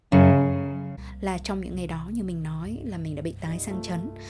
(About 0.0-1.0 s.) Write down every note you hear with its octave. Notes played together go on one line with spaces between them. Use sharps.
F#2 C#3